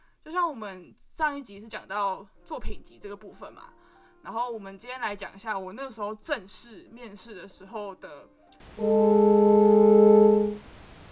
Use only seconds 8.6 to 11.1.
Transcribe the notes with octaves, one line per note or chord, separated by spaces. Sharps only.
G#3 A4